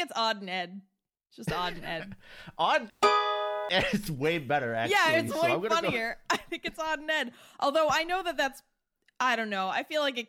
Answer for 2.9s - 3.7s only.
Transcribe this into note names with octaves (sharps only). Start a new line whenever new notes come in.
G#4 B4 D#5 D6